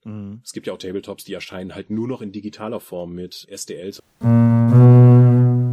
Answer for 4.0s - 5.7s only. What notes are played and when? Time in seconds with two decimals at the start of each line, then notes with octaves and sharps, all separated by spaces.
4.23 A#2
4.71 B2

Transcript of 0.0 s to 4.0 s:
Mhm. Es gibt ja auch Tabletops, die erscheinen halt nur noch in digitaler Form mit SDLs